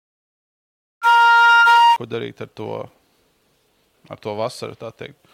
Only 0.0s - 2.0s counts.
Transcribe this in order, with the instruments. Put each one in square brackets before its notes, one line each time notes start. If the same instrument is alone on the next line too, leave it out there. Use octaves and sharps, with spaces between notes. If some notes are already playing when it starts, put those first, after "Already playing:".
[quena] A#5 [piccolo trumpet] F6
[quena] A#5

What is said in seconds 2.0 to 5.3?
ko darīt ar to, ar to vasaru.